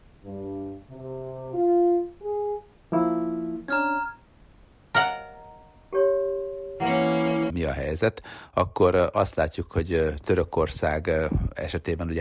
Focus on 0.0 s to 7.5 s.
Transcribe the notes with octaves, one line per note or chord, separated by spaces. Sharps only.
G2
C3
F4
G#4
F3 A#3 E4
C#4 D4 A#5 F6 G#6
A#4 D#5 F#5 A#5
G4 C#5 C6
E3 A#3 C#4 F#5 A#5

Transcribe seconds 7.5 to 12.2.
mi a helyzet, akkor azt látjuk, hogy Törökország esetében ugye